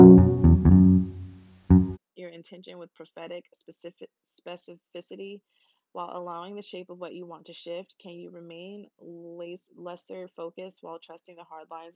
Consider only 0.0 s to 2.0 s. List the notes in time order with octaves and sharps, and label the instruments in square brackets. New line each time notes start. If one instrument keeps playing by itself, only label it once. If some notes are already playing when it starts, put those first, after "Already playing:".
Already playing: [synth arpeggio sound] B2 F#3 C#4 F#4
[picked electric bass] F#2
E2
E2
F#2
F#2